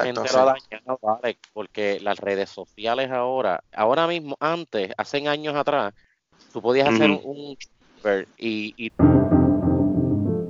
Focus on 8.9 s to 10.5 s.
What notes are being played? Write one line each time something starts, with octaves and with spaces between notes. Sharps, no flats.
F2 C3 D#3
G1
F2 C3 D#3
G1
F2 C3 D#3
G1
F2 C3 D#3
G#2
F3 A3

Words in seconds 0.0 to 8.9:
gente lo ha dañado, vale, porque las redes sociales ahora, ahora mismo, antes, hace años atrás, tú podías hacer un, y, y